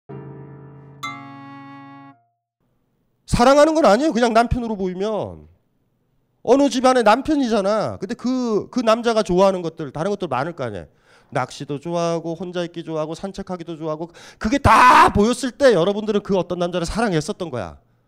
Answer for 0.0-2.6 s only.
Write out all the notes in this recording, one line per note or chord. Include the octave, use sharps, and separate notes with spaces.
F1 C2 C#3 G4
A#2 C#4 D6 E6 C7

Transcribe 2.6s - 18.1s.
사랑하는 건 아니에요. 그냥 남편으로 보이면 어느 집안의 남편이잖아. 근데 그그 남자가 좋아하는 것들 다른 것들 많을 거 아니에요. 낚시도 좋아하고 혼자 있기 좋아하고 산책하기도 좋아하고 그게 다 보였을 때 여러분들은 그 어떤 남자를 사랑했었던 거야.